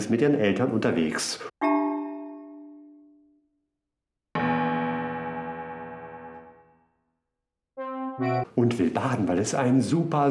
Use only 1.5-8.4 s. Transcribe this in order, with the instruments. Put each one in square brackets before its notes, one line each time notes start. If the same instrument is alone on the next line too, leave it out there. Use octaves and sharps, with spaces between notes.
[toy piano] D4 F4 G4 E5 A5 A#5
[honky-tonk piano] A#1 E2
[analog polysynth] C4
B2 C4 F#4 E5 D7